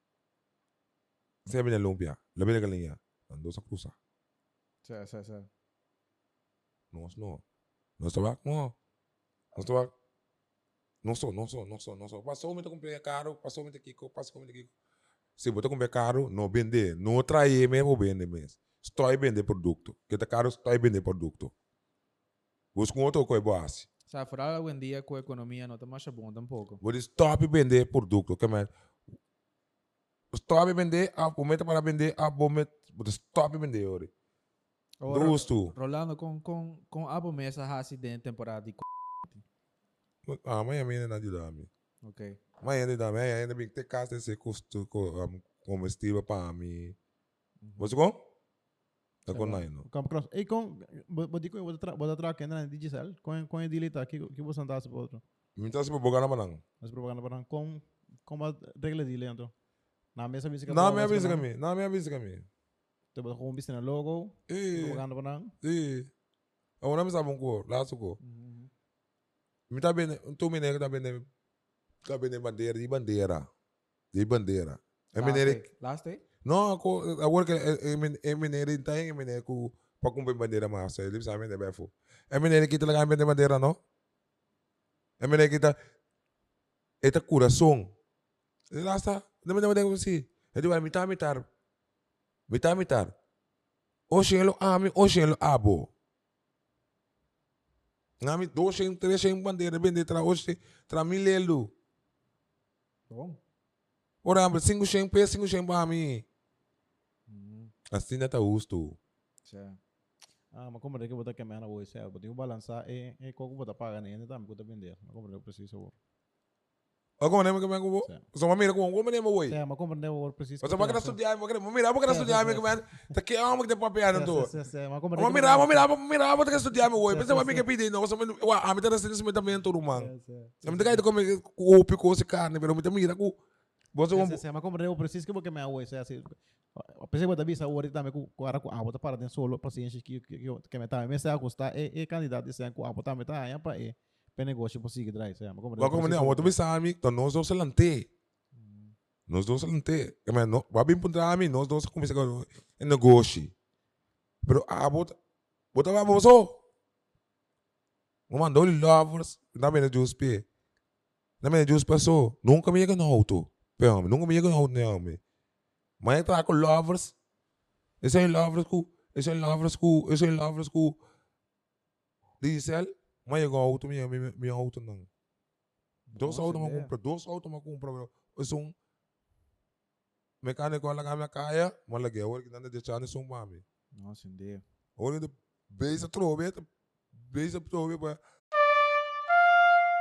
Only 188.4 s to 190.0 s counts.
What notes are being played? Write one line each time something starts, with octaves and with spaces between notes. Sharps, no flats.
D5
F5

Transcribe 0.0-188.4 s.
Você vende lumpia, lá vende galinha. Andou sa cruza. Certo, certo, certo. Nós não. Nós trabalhamos, não. Nós trabalhamos. Não sou, não sou, não sou, não sou. Passou muito comprar caro, passou muito Kiko, passou muito Kiko. Se você comprar caro, não vender. Não trair mesmo, vender mesmo. Estou vender produto. Que tá caro, estou vender produto. Busca um outro coisa boa. assim. Sa, fora algum dia com a economia não tá mais bom tampouco. Vou stop vender produto, que man. Stop vender, a momento para vender, a momento, stop vender ori. Ora, Duas tu. Rolando, com, com, com abo mesa hasi den temporada de Ah, mas ainda não de dame. Ok. Mas ainda dame, ainda bem que tem casa desse custo co- um, comestível para mim. Você com? Tá com nós, não? Campo Cross. E com, vou dizer que eu vou tra- vou tra que ainda na Digicel, com com a dilita que que você andasse para outro. Me tá se bogar na banana. Mas propaganda para com com a regra dele então. Na mesa bicicleta. Não me avisa comigo, não me Te vou com um logo, Eh, propaganda para eh. Agora me sabe um cor, lá su cor. Me tá bem, tu me nega tá bem, tá bem bandeira, de bandeira. De bandeira. É me nega, Last day? não, ako, agora que é nega, tá é me nega ku pa kumpay bandeira massa, ele sabe de befo. É nega kita lang kami bandeira, no? É me nega kita, eta coração. Lá está, não me nega assim. É de vai mitar, mitar. Mitar, mitar. Oxen lo ami, oxen lo abo. Ngami doxen, trexen bandeira, bende tra oxen, tra milelo. Bom. Ora, ambre, cinco xen, pe, cinco xen para mim. Assim não tá justo. Ah, mas como é que botar que me na voz, é, botar o balançar e e como botar paga nem, tá me conta vender. Mas como é que preciso. O como nem me que me Certo. Só mira como como nem me voy. É, mas como não vou preciso. Mas para estudar, mas para mira, para estudar, me que Tá que amo que te papel. Sim, sim, mas como Mas mira, mas mira, mas mira, para estudar me voy. Pensa mim que pedir, não, só me, wa, a mim tá sendo me também todo man. A mim tá caindo como o pico se carne, pero me tá mira ku. Você Sim, um sim, sim, mas como não preciso que porque me voz, é assim. A pessoa da bisa ora também com com ara com a bota para dentro solo paciente que que que me tá, me está custar e e candidato esse com a bota me tá aí para e negócio possível drive, é, mas como Wa como nem, o tu bisa ami, então nós dois lante. Nós dois lante. Me no, bem punta ami, nós dois começa com negócio. Pero a bota va boso. Uma mandou ele lovers, na me juice pe. Na me juice passou. Nunca me chega no auto. Pero nunca me chega no auto não me. Mas entra com lovers. Esse é lovers ku, esse é lovers ku, esse é lovers ku. Diesel, mas chega auto minha minha minha auto não. Dois Nossa, autos me ideia. compra, dois autos me compra. um mecânico lá na kaya, malagay, wala que nanda de chane sum mami. Nossa, hindi. Wala de base trove, base trove pa